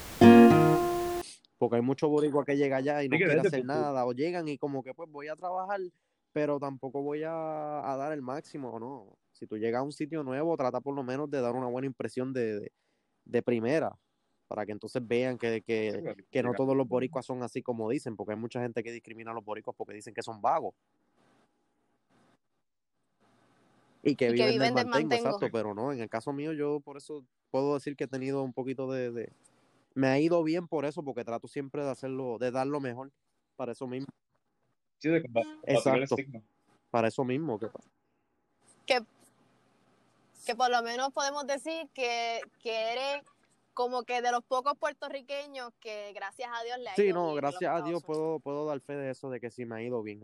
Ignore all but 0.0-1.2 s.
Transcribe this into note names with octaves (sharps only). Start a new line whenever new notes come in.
A#3 C#4 F4
D#3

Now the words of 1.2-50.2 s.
Porque hay muchos boricuas que llega allá y no Sí, que quiere desde hacer nada, o llegan y como que pues voy a trabajar, pero tampoco voy a, a dar el máximo, ¿no? Si tú llegas a un sitio nuevo, trata por lo menos de dar una buena impresión de, de, de primera, para que entonces vean que, que, que no todos los boricuas son así como dicen, porque hay mucha gente que discrimina a los boricuas porque dicen que son vagos. Y que Y que viven, del mantengo, mantengo. exacto, pero no, en el caso mío yo por eso puedo decir que he tenido un poquito de, de- Me ha ido bien por eso, porque trato siempre de hacerlo, de dar lo mejor, para eso mismo, Sí, de combatir el Exacto. estigma. para eso mismo. Que, que, que por lo menos podemos decir que, que eres como que de los pocos puertorriqueños que gracias a Dios le ha sí, ido no, bien en los gracias a Dios puedo, puedo dar fe de eso, de que sí me ha ido bien.